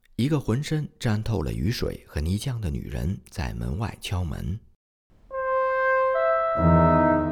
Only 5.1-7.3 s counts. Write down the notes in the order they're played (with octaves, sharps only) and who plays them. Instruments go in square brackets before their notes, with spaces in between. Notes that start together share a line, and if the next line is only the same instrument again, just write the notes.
[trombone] C5
[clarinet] E5
[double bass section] E2 D#3 [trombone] D#4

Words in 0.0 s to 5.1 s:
一个浑身沾透了雨水和泥浆的女人在门外敲门。